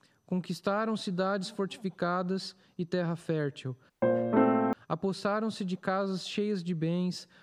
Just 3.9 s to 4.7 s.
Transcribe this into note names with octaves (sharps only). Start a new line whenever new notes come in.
A#2 C5
A3 C4